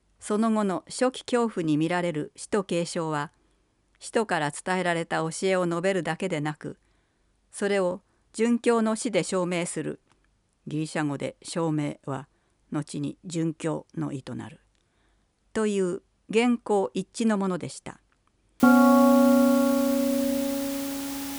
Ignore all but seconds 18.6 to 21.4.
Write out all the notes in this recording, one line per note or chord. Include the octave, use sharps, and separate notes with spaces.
B3 C#4